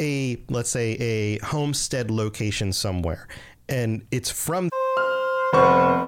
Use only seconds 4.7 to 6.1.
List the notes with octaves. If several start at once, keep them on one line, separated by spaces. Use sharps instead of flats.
C5
F6
F1 B3 C5 C#6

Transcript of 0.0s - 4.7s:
a, let's say, a homestead location somewhere and it's from